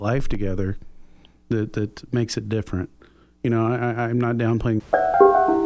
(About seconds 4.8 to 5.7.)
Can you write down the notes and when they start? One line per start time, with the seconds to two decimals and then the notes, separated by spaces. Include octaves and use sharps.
4.93 D5 E5 F#5
5.14 F5 G5
5.20 G4
5.34 E5 F#5
5.48 E4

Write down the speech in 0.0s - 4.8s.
life together that that makes it different. You know, I, I'm not downplaying